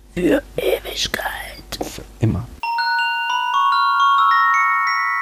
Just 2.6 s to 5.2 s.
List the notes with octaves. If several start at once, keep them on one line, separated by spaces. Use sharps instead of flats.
A#5
F#6
F7
B5
C#6
F6
C#6
E6
A#6
C#7
B6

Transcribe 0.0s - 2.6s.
für Ewigkeit. für immer.